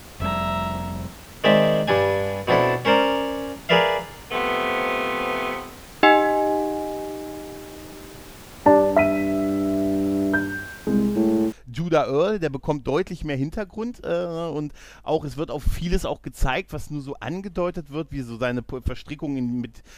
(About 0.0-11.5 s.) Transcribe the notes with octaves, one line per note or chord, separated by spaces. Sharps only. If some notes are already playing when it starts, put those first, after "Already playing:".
F1 F2 G3 E5 A#5
D#3 G#3 C4 D5 E5
G2 G3 D4 G#5
B2 C4 D4 E4 A4
C#4 A#4 C5 D5 A#5
G#4 A#4 B4 D5 E5 F5
C3 F3 A3 B3
D#4 G4 D#5 F#5 G#5
G2 D4 G4 A5
E5 B6 D#7
G6
C2 G#3
A2